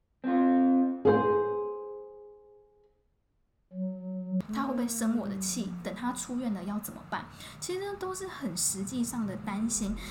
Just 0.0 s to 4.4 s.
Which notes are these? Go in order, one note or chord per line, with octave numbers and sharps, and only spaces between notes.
C4 F4
G#4 C5
F#3